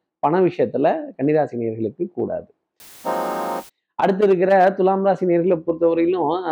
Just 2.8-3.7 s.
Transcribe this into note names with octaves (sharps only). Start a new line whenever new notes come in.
F3 F#3 G#3 A#3 C4 D#4